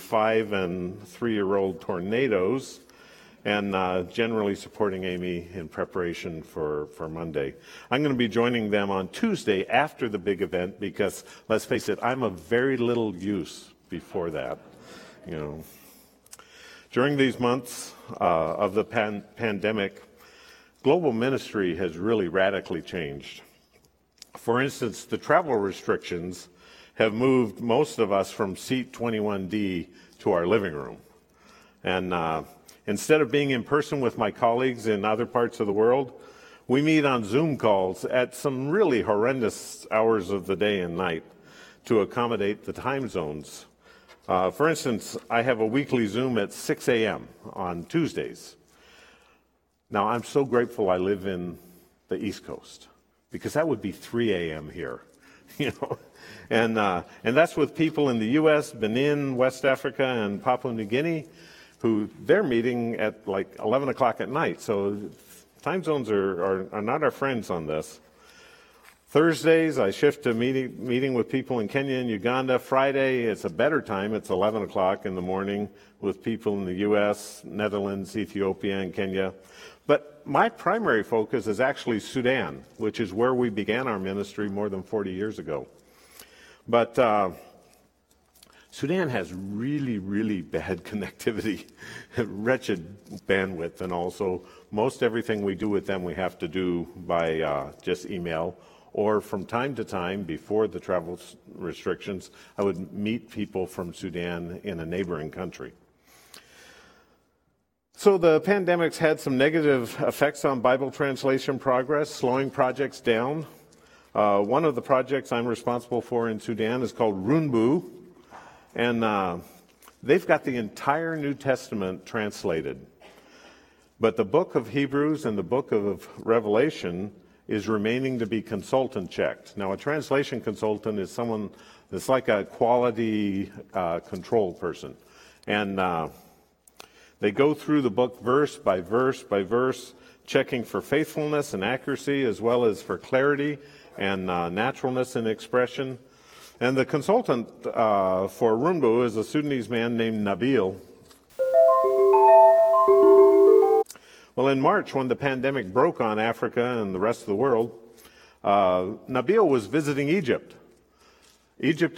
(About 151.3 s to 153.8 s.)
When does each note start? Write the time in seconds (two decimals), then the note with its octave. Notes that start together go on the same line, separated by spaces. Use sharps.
151.39 C5
151.54 E5
151.68 C6
151.84 G4
151.98 G4
152.13 A5
152.28 E5
152.43 E5
152.58 E5
152.73 C6
152.88 G4
153.03 E4
153.18 G4
153.32 G4
153.47 A4
153.62 G5